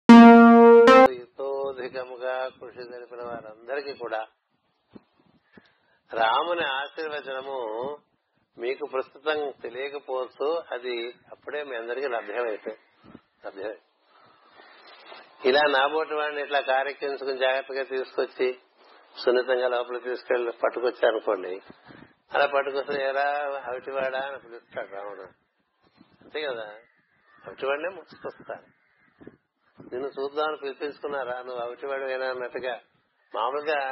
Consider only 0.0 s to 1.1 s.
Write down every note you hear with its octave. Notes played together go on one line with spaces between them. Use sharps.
A#3
C4